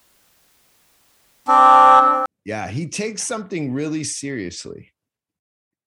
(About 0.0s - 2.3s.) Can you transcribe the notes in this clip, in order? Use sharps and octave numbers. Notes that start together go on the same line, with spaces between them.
C4 D4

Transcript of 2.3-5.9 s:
Yeah, he takes something really seriously.